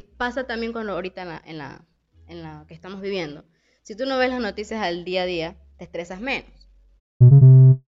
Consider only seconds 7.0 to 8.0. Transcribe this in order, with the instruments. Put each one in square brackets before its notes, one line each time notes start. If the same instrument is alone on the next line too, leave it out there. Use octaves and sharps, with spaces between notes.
[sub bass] B2
C#3
C3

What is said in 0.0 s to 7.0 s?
Pasa también con lo ahorita en la, en la, en la que estamos viviendo. Si tú no ves las noticias al día a día, te estresas menos.